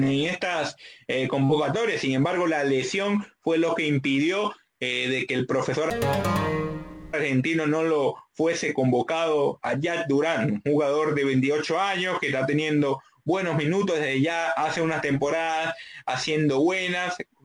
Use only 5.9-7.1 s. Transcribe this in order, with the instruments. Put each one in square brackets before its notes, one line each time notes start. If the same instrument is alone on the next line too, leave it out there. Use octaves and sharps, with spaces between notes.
[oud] A#3
C#3
G3
F3
D#3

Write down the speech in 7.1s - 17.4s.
argentino no lo fuese convocado a Jack Durán, un jugador de 28 años que está teniendo buenos minutos desde ya hace unas temporadas, haciendo buenas,